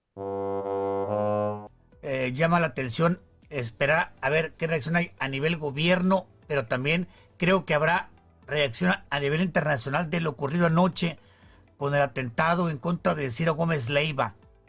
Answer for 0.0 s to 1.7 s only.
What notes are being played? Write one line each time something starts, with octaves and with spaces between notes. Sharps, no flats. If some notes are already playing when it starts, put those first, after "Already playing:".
G2
G2
G#2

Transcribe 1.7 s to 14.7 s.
eh, llama la atención esperar a ver qué reacción hay a nivel gobierno pero también creo que habrá reacción a nivel internacional de lo ocurrido anoche con el atentado en contra de Ciro Gómez Leiva.